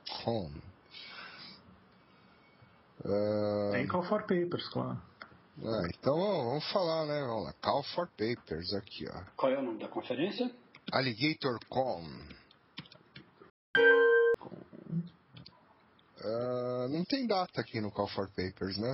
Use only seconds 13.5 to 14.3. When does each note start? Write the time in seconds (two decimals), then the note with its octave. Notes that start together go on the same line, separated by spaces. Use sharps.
13.75 C#4 A#4 B4 G6
13.91 C6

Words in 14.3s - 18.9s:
Ah, não tem data aqui no Call for Papers, né?